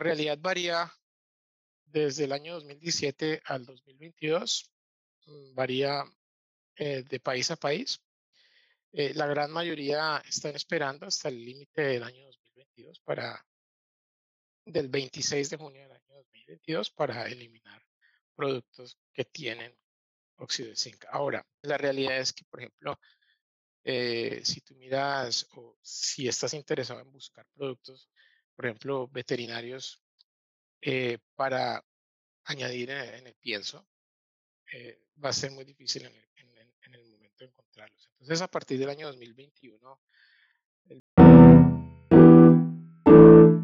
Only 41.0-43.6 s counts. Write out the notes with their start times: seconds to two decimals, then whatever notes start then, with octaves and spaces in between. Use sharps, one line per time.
41.18 E2 C3 E3 G3 B3
42.11 E3 B3 D4 G4
43.06 E3 A3 D4 A4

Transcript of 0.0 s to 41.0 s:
realidad varía desde el año 2017 al 2022, mm, varía de país a país. la gran mayoría están esperando hasta el límite del año 2022 para del 26 de junio del año 2022 para eliminar productos que tienen óxido de zinc. Ahora, la realidad es que, por ejemplo, eh, si tú miras o si estás interesado en buscar productos, por ejemplo, veterinarios eh, para añadir en, el pienso, eh, va a ser muy difícil en el, en el, momento de encontrarlos. Entonces, a partir del año 2021, el